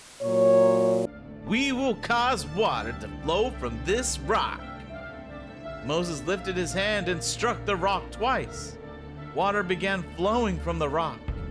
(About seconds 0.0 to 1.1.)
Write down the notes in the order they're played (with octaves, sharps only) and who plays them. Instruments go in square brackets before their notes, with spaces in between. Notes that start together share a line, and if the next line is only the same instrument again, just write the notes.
[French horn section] A#2 F#3 C#5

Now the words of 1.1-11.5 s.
We will cause water to flow from this rock. Moses lifted his hand and struck the rock twice. Water began flowing from the rock,